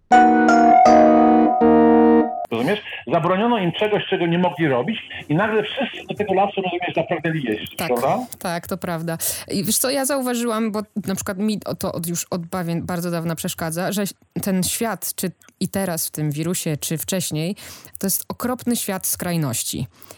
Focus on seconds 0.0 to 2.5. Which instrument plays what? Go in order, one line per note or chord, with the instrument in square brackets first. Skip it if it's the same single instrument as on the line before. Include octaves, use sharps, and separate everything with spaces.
[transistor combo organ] A#3 D#4 F#4 B4 [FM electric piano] F#5
[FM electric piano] F5
[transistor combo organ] A#3 D#4 F#4 B4 [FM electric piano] D#5
[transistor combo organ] A#3 D#4 A#4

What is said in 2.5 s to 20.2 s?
Rozumiesz? Zabroniono im czegoś, czego nie mogli robić i nagle wszyscy do tego lasu, rozumiesz, zapragnęli jeździć, tak, prawda? Tak, to prawda. I wiesz co, ja zauważyłam, bo na przykład mi to od już od bardzo dawna przeszkadza, że ten świat, czy i teraz w tym wirusie, czy wcześniej, to jest okropny świat skrajności.